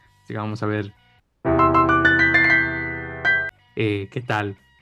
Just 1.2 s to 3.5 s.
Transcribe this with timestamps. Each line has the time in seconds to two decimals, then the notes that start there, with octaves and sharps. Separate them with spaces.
1.45 E2 C3 E3
1.59 C6 E6
1.74 C6 E6
1.89 D6 F#6
2.05 F#6 A6
2.19 G6 B6
2.34 A6 C7
2.44 C7
2.50 G6 B6
3.25 G6 B6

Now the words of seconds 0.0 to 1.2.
Así que vamos a ver